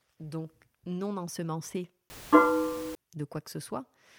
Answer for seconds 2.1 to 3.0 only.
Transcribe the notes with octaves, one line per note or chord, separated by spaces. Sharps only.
D#4 F#4 B4 C6 D6